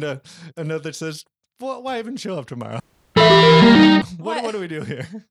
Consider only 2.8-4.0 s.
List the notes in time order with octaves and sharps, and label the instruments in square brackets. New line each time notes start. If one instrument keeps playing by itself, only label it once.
[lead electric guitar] E3 B5 [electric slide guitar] A4 E5
[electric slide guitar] G4
A#4
[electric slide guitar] G3 [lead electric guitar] A#3
[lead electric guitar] D#4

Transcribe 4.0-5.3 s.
What, what, what do we do here?"